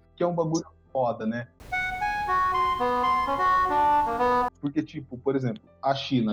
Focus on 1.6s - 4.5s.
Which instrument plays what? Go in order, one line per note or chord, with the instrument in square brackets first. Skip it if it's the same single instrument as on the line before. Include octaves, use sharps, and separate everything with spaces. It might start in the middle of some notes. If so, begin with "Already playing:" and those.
[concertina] F#5
G#5
F#4
C6
B3
C6
C#4
F#4
D4
A#3
B3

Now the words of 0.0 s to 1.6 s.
Que é um bagulho foda, né?